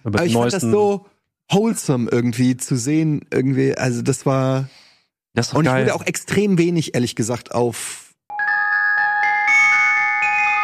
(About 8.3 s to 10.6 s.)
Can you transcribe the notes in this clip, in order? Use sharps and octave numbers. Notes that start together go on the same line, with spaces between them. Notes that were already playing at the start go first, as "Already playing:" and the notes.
Already playing: G#5
G#6
D#6 A6
F#6 G#6
G#5 A6
G#5 C7
D#6 C#7
C7
F#6 A6
G#5 C7
G#5 D#7
C7
D#6